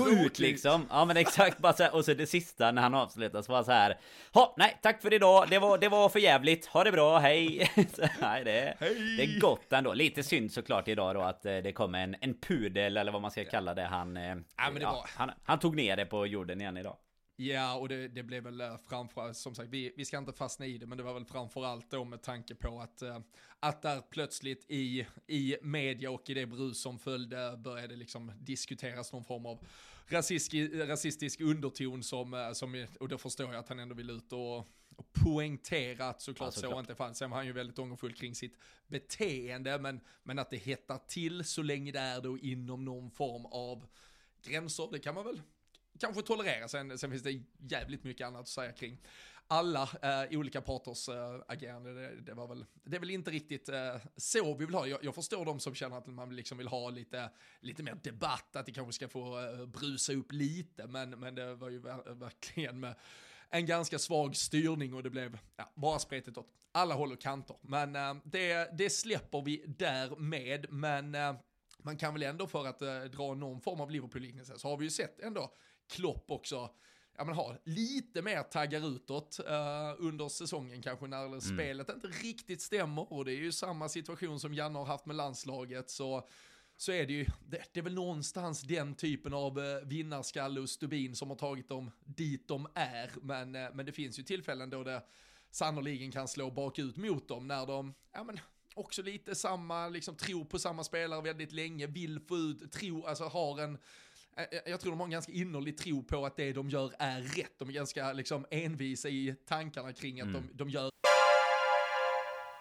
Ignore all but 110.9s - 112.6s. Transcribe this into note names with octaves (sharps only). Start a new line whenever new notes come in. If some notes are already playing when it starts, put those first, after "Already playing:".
C5 D5 F5 G#5 B5 F6